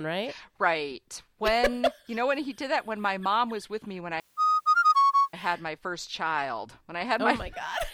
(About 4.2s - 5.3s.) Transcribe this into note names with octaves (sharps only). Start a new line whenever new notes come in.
D#6
D#6
F6
D#6
C#6
C#6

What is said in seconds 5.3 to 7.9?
had my first child. When I had Oh my, my god.